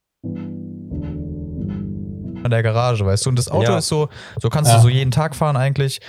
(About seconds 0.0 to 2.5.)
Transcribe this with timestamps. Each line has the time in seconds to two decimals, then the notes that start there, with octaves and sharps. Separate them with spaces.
0.23 G2 E3 B3
0.90 E1 D2 D3
1.56 G1 G2 E3 G3
2.23 B2 F#3 B3 E4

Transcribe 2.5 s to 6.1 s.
in der Garage, weißt du? Und das Auto Ja. ist so, so kannst Ja. du so jeden Tag fahren eigentlich.